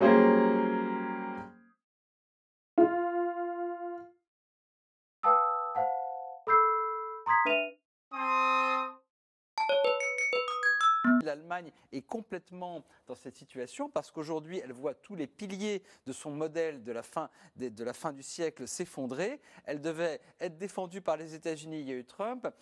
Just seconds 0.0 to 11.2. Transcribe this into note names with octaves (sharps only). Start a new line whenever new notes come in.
F#3 G3 A#3 C#4 G#4 C5
F4
B4 F5 G5 A5 D#6 E6
C5 F5 F#5 A5
A4 B5 E6 G6 C7
A#5 C6 D#6 G#6 B6
D4 B4 E5 D#7 F7
C4 C5 A5 D#6
A5
C#5
B4
C#7
C#7
B4
D#6
G#6
E6
B3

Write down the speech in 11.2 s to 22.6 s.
L'Allemagne est complètement dans cette situation parce qu'aujourd'hui, elle voit tous les piliers de son modèle de la fin, de, la fin du siècle s'effondrer. Elle devait être défendue par les États-Unis, il y a eu Trump.